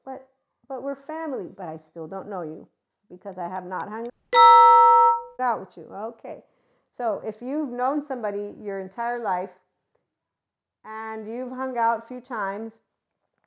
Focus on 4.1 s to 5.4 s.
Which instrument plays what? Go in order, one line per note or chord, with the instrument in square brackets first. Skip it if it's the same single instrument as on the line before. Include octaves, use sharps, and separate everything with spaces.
[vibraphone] B4 A#5 E6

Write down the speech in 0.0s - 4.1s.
but, but we're family, but I still don't know you because I have not hung